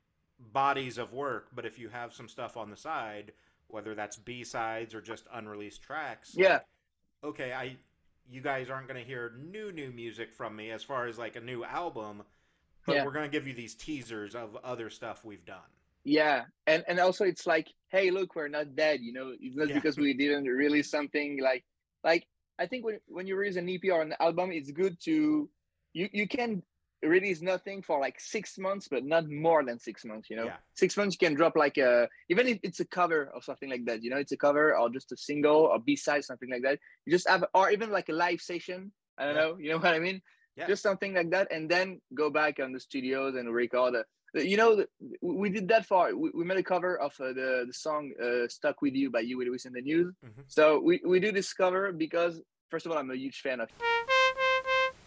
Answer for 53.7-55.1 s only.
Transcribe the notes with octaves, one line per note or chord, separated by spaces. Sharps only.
A#4
C5
C5
C5